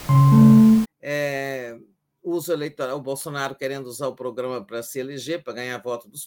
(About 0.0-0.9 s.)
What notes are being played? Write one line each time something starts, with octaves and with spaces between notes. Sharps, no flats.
C#3 C6
A3